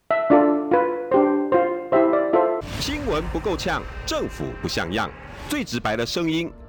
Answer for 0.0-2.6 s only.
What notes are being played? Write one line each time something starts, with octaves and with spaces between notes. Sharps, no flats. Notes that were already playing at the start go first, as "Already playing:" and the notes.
E5
D4 F4 A4 D5
F4 B4
D4 G4 C5
F4 C5
E4 G4 C5 E5
D5
F4 A4 C5 E5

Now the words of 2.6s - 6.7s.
新闻不够呛，政府不像样，最直白的声音，